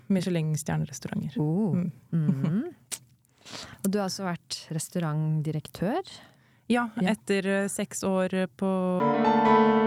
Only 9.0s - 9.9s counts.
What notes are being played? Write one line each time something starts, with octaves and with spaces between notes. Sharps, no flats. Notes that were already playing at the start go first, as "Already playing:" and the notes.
Already playing: D3 A#3 B5
A3
A5
A3 B5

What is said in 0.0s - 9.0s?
Michelin-stjernerestauranter. Oh. Mm. Mm. Og du har altså vært restaurantdirektør? Ja, etter seks år på